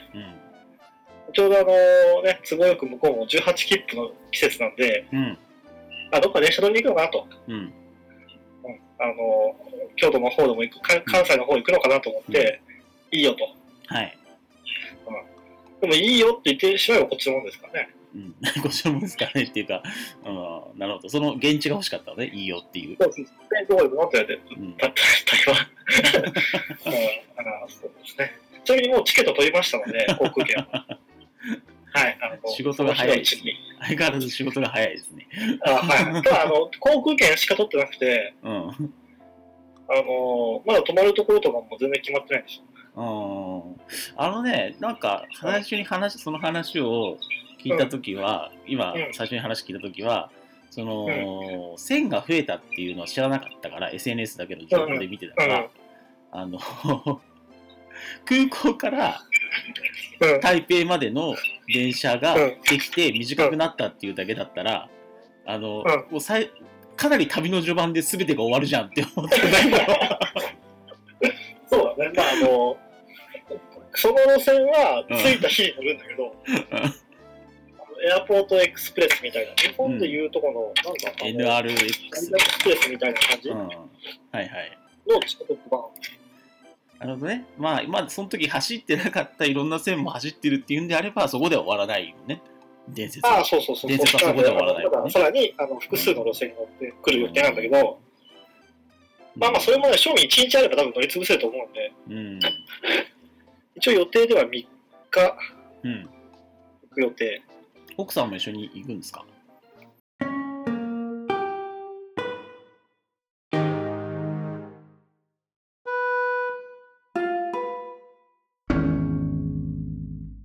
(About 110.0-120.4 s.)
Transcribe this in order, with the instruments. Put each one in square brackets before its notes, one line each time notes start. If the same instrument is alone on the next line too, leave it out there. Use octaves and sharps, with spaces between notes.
[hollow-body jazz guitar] C#4
A#3
G4
B4
[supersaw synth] G#2 D#3 [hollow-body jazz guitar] D#4 G4
[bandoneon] B4
[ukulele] F4
B4
[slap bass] G#1 E2 G#2 C#4